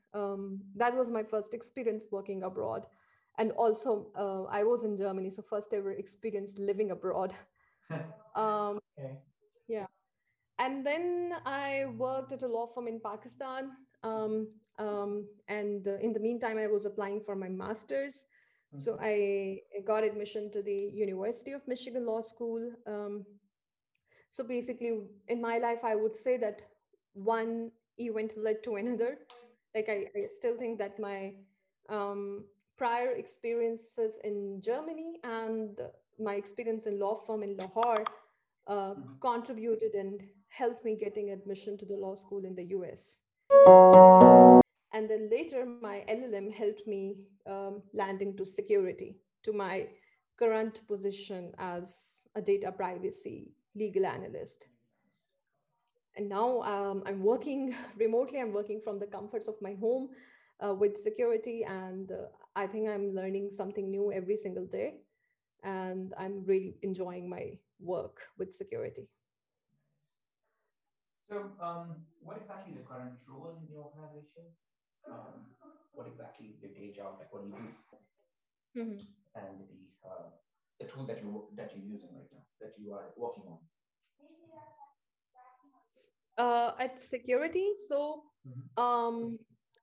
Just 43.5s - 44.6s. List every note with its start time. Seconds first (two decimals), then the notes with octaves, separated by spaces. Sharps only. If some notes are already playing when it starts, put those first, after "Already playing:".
Already playing: C#5
43.66 F#3
43.93 F#3
44.21 B2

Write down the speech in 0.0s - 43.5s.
um, that was my first experience working abroad. And also, uh, I was in Germany, so first ever experience living abroad. um, okay. Yeah. And then I worked at a law firm in Pakistan. Um, um, and uh, in the meantime, I was applying for my master's. So I got admission to the University of Michigan Law School. Um, so basically, in my life, I would say that one event led to another. Like I, I still think that my um, prior experiences in Germany and my experience in law firm in Lahore uh, mm-hmm. contributed and helped me getting admission to the law school in the US.